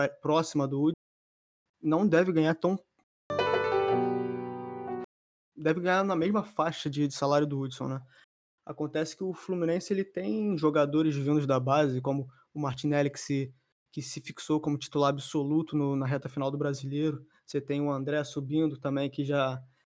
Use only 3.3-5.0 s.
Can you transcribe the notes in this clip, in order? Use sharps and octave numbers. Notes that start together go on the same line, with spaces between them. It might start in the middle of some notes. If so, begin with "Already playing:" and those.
Already playing: G2 D3 F#3 A3 D5
B4
A4
B4
A4
G4
A4
B2 F#3 B3 G4
F#3 B3 F#4